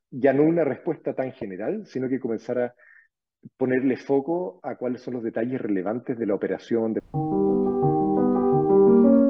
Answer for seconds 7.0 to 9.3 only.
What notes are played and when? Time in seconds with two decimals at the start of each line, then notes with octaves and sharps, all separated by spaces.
7.14 D#3
7.31 G3
7.48 B3
7.66 G4
7.82 D#3
8.00 G3
8.17 B3
8.35 G4
8.52 D#3
8.69 G3
8.87 A#3
9.04 C#4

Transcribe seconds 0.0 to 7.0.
ya no una respuesta tan general, sino que comenzar a ponerle foco a cuáles son los detalles relevantes de la operación, de